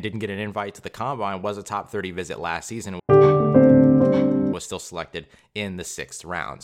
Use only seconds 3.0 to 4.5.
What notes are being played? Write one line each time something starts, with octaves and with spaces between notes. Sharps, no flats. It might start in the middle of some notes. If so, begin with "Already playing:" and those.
D3 G4
D3
A3
C4 D4 C5
D3
D4
G3 C4 C5
D4
G3